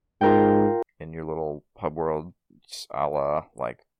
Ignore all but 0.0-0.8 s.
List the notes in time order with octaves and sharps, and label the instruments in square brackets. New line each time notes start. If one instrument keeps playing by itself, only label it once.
[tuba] G#2 [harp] F4 A#4 G5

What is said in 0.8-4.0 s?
in your little hub world, a la like